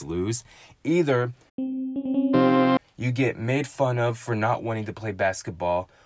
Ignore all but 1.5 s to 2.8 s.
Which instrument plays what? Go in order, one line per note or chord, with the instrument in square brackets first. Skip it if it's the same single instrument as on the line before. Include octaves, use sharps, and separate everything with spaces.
[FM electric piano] C4
C#4
C4
C#4
[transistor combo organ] C3 F3 C4 [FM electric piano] D#4 G4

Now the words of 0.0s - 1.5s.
lose. Either